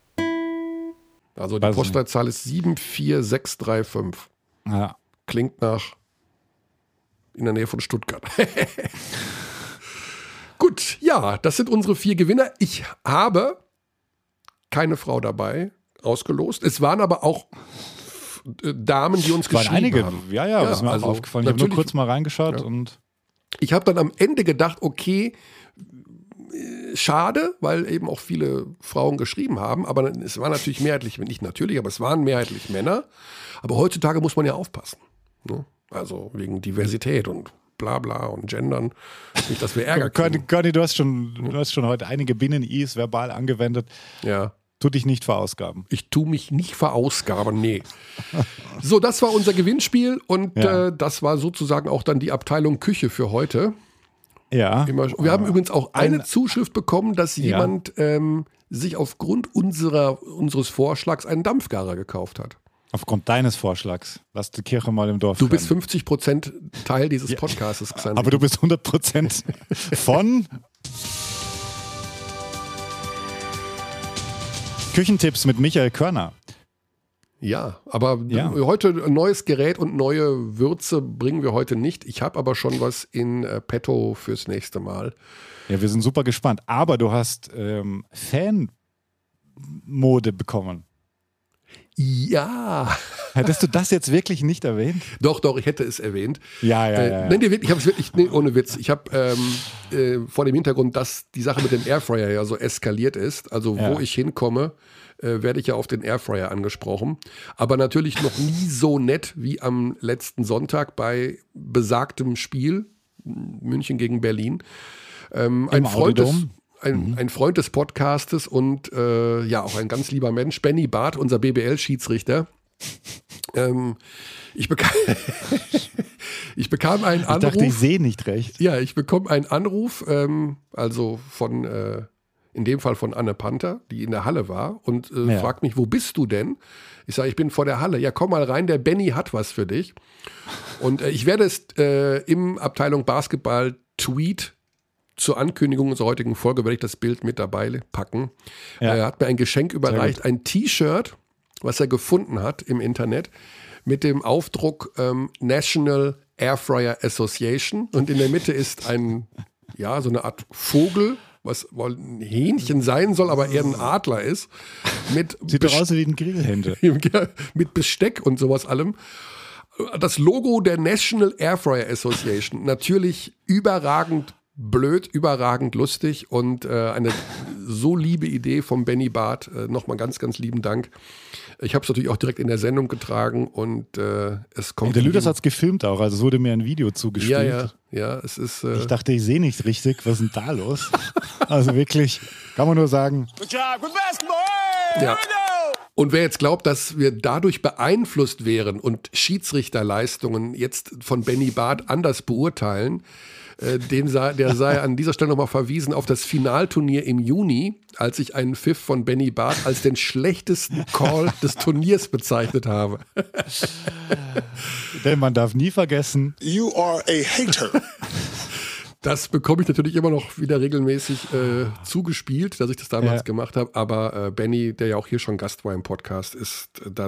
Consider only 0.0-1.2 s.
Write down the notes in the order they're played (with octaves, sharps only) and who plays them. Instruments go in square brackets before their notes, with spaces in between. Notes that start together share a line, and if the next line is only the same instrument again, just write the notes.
[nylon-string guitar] E4